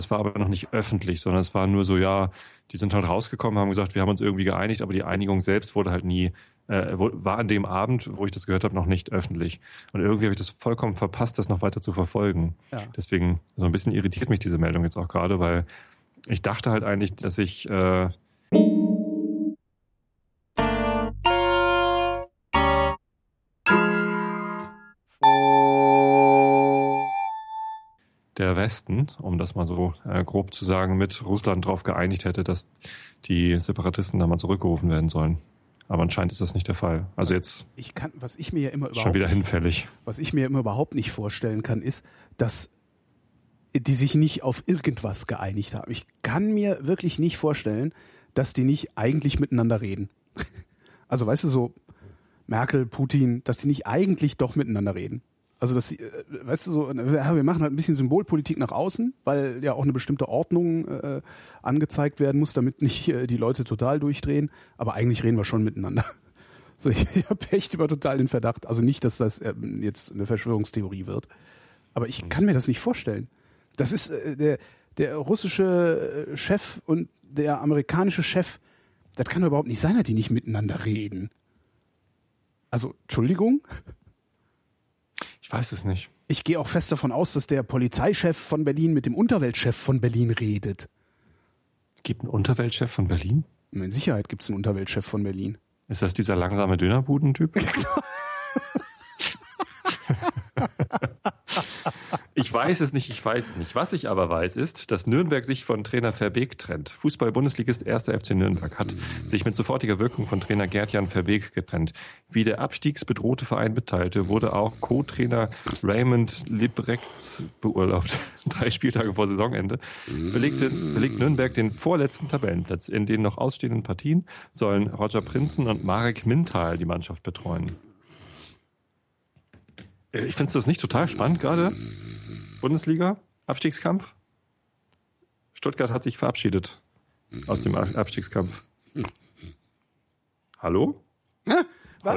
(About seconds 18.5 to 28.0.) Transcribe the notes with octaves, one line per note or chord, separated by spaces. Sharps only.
F#3 G#3 A3 D4 D#4
G1 A3 A#3 D4
F4 C#5 A#5
D2 G3 C#4 A#5 C#6 D#6
F3 G#3 B5 F6 G#6 E7
C#3 G5 A5